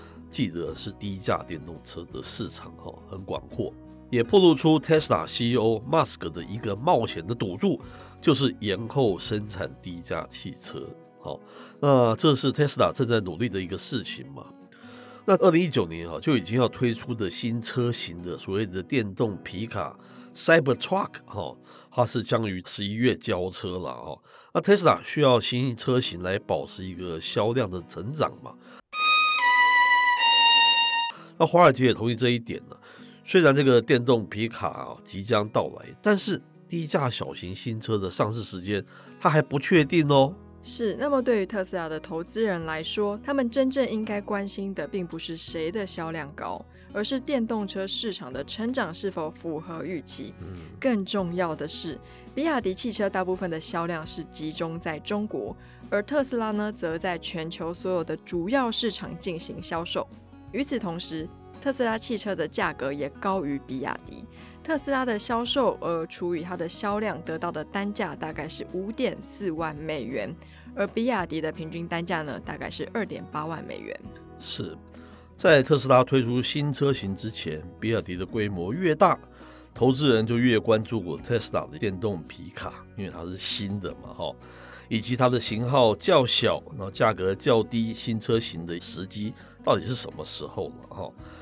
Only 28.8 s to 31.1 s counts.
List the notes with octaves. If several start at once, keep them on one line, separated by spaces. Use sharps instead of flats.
D#6
B5
A#5